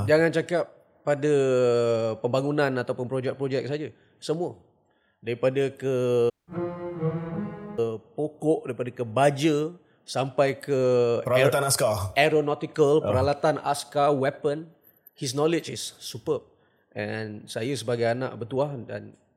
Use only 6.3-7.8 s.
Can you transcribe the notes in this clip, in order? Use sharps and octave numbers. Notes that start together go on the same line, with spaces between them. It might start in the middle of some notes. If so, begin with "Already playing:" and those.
F3
E3
G#3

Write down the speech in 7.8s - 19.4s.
pokok, daripada ke baja, sampai ke Peralatan askar. aeronautical, peralatan askar, weapon. His knowledge is superb. And saya sebagai anak bertuah dan